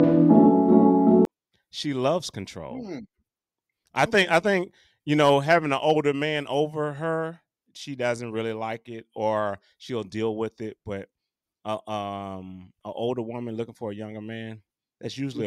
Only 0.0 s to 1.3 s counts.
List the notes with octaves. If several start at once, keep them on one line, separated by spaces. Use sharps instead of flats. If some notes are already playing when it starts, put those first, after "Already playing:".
Already playing: E3 B3 D4
F#3 A3 C#4
F#3 A3 C#4
F#3 A3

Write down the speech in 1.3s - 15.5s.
she loves control Hmm, I think I think you know having an older man over her, she doesn't really like it, or she'll deal with it. But uh, um, an older woman looking for a younger man, that's usually